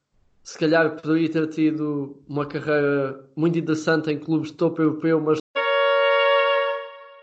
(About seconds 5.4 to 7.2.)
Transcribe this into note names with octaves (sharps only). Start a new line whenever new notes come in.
A#4 C#5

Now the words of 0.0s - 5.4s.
se calhar poderia ter tido uma carreira muito interessante em clubes de topo europeu, mas